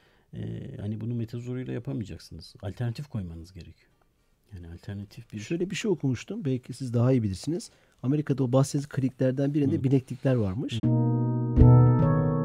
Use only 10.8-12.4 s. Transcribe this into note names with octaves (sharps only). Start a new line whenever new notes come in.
B2 A#3 D#4
D#2 B2 B3 D#4 A4
A1 D#3 C#5